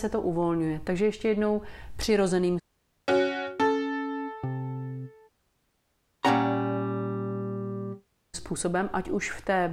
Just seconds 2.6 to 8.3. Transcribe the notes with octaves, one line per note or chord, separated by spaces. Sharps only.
C#4 F#4
C#4 A4
C3
A#2 F#3 G3 C#4 F#5 A#5